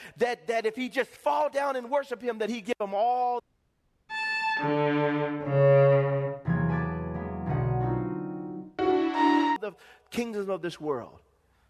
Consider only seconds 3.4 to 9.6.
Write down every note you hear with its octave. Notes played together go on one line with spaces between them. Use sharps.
A5
D3
C#3
E2 C3 E3 F#3 A#3 G#6
B4 G#5 A5 D6 F#6 A6
G#3 A#3 B3
B1 B2 D3 D#5 F#5
C4 D#4 F4 F#4
D4 E4 F#4
A#5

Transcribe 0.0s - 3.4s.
that, that if he just fall down and worship him, that he give him all